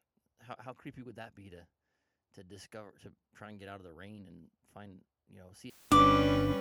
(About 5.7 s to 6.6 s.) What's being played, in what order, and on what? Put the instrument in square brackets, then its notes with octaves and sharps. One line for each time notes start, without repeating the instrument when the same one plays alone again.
[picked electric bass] G1 D4 [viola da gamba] G3 C#4 B4 [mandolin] D6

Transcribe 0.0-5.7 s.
how, how creepy would that be to to discover to try and get out of the rain and find you know see